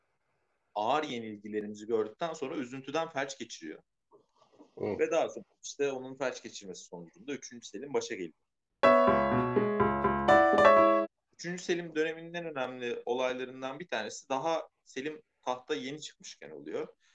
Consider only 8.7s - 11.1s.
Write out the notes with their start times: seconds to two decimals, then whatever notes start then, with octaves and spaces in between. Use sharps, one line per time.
8.83 B3 C#5 E5
9.07 C#2
9.31 B2
9.56 G#3
9.80 C#2
10.04 C#2
10.28 E4 D5 F#5
10.53 G#3
10.58 D5
10.64 C#5 E5
10.77 E4